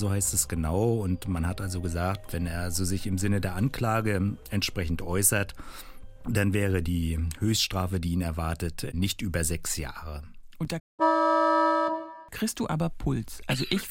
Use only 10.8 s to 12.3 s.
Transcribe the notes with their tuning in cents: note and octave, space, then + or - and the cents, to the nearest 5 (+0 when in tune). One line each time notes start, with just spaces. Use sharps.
E4 -45 D5 +0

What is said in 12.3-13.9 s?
kriegst du aber Puls. Also ich